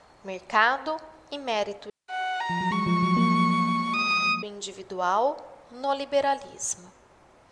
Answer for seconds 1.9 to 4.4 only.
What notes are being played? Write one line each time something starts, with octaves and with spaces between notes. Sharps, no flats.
F#5
A#5
F3
F#3
G#3 C#6
F3
F#3
A#3
D#6